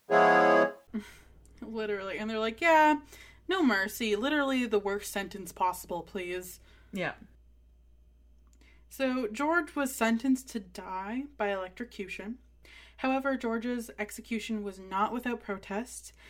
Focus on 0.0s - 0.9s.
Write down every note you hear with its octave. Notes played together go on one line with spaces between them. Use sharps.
F3 G#3 B3 E4 G#4 C#5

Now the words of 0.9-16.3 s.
Literally. And they're like, yeah, No mercy. Literally the worst sentence possible, please. Yeah. So, George was sentenced to die by electrocution. However, George's execution was not without protest.